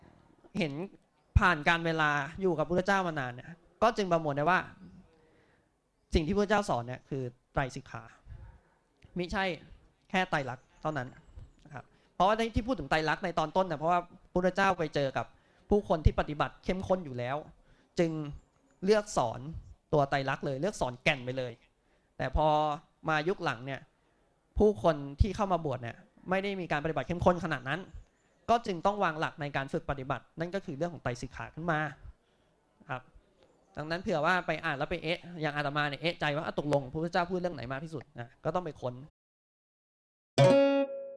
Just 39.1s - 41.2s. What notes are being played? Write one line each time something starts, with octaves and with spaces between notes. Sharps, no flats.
C#3
F#3
C#4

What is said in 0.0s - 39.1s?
เห็นผ่านการเวลาอยู่กับพระเจ้ามานานเนี่ยก็จึงประมวลได้ว่าสิ่งที่พระเจ้าสอนเนี่ยคือไตรสิกขามิใช่แค่ไตรลักษณ์เท่านั้นเพราะว่าที่พูดถึงไตรลักษณ์ในตอนต้นเนี่ยเพราะว่าพระเจ้าไปเจอกับผู้คนที่ปฏิบัติเข้มข้นอยู่แล้วจึงเลือกสอนตัวไตรลักษณ์เลย เลือกสอนแก่นไปเลยแต่พอมายุคหลังเนี่ยผู้คนที่เข้ามาบวชเนี่ยไม่ได้มีการปฏิบัติเข้มข้นขนาดนั้นก็จึงต้องวางหลักในการฝึกปฏิบัติ นั่นก็คือเรื่องของไตรสิกขาขึ้นมาครับดังนั้นเผื่อว่าไปอ่านแล้วไปเอ๊ะอย่างอาตมาเนี่ยเอ๊ะใจว่าตกลงพระพุทธเจ้าพูดเรื่องไหนมากที่สุดนะก็ต้องไปค้น